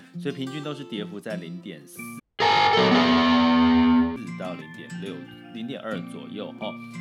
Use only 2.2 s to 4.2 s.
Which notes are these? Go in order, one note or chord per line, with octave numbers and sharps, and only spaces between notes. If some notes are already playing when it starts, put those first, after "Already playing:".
G#4 A#4 G#5 A5
F#3 A4
B3 G#4